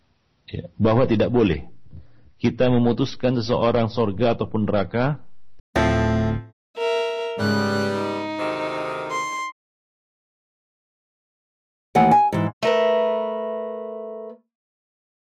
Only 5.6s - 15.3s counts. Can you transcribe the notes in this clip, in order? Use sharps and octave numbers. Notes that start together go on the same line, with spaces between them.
D1 A2 F3 A3 C4
A#4 E5
G#2 C#3 G3 B3 F#6
D#4
D2 C3 D#3
C6
D#2 E3 A3 F#5 G#5
G#5
G#2 E3
A3 A#4 B4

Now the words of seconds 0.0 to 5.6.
ya, bahwa tidak boleh kita memutuskan seseorang sorga ataupun neraka,